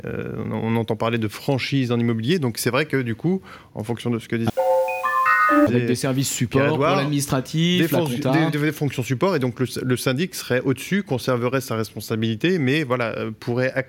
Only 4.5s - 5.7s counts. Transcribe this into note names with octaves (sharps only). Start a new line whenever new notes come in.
C5 F#5 A5
D#7
C6 D6 A6
D#6 E6 F#6 A#6 C7 E7
D4 D#4 D5 A6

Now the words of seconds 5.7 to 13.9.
Avec des services support l'administratif, des, des, fonctions support. Et donc le, le syndic serait au-dessus, conserverait sa responsabilité, mais voilà, euh, pourrait